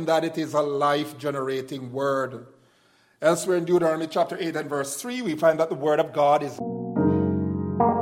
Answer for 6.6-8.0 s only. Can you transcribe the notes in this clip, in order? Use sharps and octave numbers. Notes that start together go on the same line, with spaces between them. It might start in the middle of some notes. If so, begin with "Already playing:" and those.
Already playing: B2 F#3 A#3 C#4 F#4
F#2 C#3 G#3 D#4 A#4
A#3